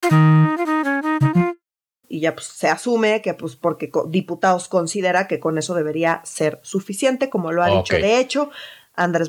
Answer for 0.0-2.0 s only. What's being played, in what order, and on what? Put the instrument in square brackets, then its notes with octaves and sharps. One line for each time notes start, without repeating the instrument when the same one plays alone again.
[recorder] F4
[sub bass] D#3 [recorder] D#4
[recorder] F4
D#4
C#4
D#4
[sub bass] C#3 [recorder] D#4
[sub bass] F3 [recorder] F4